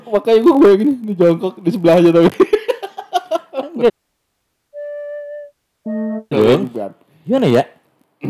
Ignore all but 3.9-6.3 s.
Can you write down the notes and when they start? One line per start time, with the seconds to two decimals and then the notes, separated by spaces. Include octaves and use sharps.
4.74 D5
5.86 A3 D#5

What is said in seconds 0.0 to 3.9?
makanya gue bayangin ini jongkok di sebelahnya tapi. Enggak